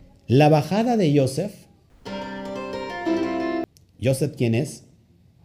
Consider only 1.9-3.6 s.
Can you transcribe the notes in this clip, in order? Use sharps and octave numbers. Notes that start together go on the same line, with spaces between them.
C3 G3 D4 A#4
D5
D5
C5
A#4
F4
A2 G3 C4 E4 F4
G4
F4
F4